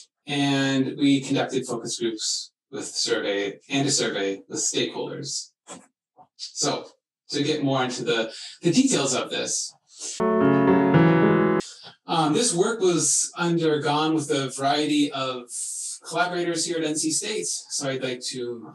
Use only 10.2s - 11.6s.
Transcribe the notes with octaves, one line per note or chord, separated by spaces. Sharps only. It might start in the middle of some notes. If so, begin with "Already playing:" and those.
Already playing: F#3 A3
C#3
F#3
E3
G#3